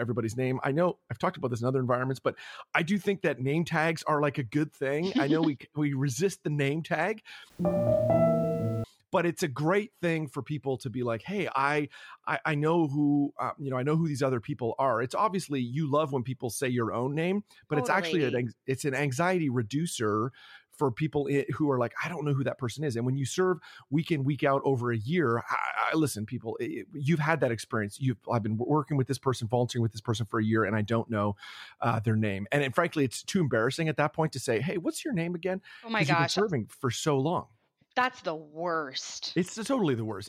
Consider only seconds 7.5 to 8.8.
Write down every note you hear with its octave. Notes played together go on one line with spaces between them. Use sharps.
F3
D5
A#2
D#5
A#2
E3 E5
A#3
A#3
A2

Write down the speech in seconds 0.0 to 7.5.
everybody's name. I know i've talked about this in other environments but i do think that name tags are like a good thing. I know we we resist the name tag